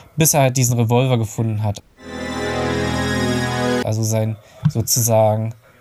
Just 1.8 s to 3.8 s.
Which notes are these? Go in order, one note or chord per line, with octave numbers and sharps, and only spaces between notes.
E2 B2 G#3 C4 A6 B6
G#6 A#6
B2 G#3 B3
F#6 G#6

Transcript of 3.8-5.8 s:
Also sein sozusagen